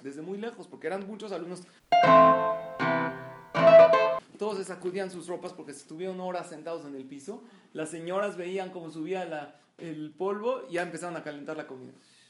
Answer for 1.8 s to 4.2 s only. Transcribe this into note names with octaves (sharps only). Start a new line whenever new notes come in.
F5
G#2 E3 A3 C4 C5 E5
C3 E3 B3
A2 E3 A3 C4 D5
E5
B4 D5
A4 C5